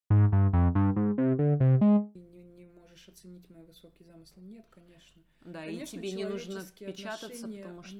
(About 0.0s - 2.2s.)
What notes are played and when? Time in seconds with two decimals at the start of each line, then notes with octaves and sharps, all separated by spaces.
0.10 G#2
0.32 G2
0.53 F2
0.75 G2
0.96 G#2
1.18 C3
1.39 D3
1.60 C3
1.81 G#3